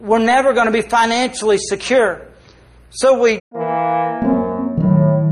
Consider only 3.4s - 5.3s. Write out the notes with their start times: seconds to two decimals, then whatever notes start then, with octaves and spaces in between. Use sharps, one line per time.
3.54 E3 A#3
4.22 F#2 A#3 C4
4.77 A2 D#3 F#3